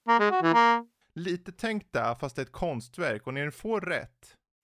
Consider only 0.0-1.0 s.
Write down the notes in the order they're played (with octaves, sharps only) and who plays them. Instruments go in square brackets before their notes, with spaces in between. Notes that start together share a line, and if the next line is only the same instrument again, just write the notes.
[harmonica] A#3
G#3
F#4
E3
A#3